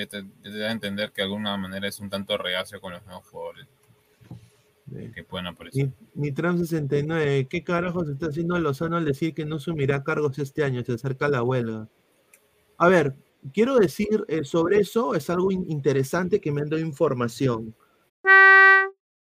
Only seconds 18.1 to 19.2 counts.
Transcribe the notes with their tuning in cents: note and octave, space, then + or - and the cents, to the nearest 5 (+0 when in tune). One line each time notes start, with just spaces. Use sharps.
G4 -25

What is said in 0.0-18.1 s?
Ya te, da a entender que de alguna manera es un tanto reacio con los nuevos jugadores que pueden aparecer. Mi, Tram 69, ¿qué carajos está haciendo Lozano al decir que no sumirá cargos este año? Se acerca la huelga. A ver, quiero decir eh, sobre eso, es algo interesante que me han dado información.